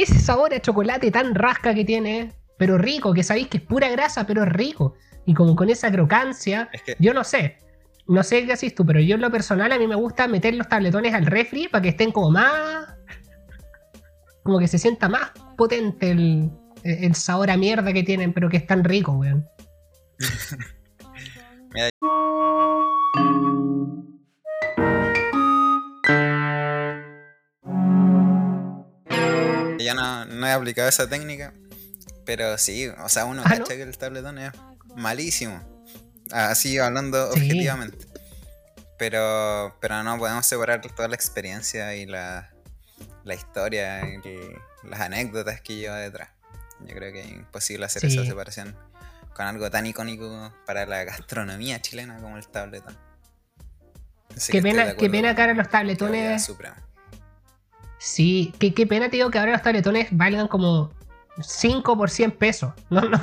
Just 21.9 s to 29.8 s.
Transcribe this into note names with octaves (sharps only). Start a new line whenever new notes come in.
D#4 C#6
C#3 F3 D4
D#5
B6
F#1 C2 A#4
D7
C#4 D#6
D3 G6 B6
C#3 F#3 G#3
C3 E3 A#3 D#7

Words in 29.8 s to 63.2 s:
ya no, he aplicado esa técnica, pero sí, o sea, uno ¿Ah, que el tabletón es malísimo. Así hablando objetivamente. Pero, pero no podemos separar toda la experiencia y la, la historia y las anécdotas que lleva detrás. Yo creo que es imposible hacer esa separación con algo tan icónico para la gastronomía chilena como el tabletón qué pena, qué pena que ahora los tabletones. Sí, qué, qué pena, te digo, que ahora los tabletones valgan como 5 por 100 pesos. No, no